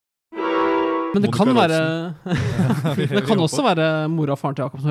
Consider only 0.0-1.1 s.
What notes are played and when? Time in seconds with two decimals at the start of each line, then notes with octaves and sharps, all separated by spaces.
0.36 E4 G4 A#4 B4 C#5